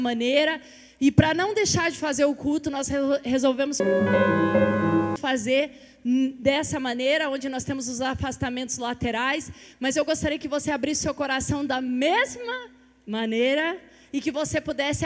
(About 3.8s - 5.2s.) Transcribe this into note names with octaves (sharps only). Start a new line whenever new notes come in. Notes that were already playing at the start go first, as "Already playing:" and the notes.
Already playing: G3 C#5
G#2
B4
C5
E3
G#2 C5
E3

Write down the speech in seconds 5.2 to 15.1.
fazer dessa maneira, onde nós temos os afastamentos laterais. Mas eu gostaria que você abrisse seu coração da mesma maneira e que você pudesse